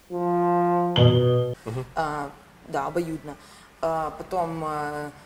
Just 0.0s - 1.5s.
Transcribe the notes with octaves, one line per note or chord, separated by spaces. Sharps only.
F3
B2 G7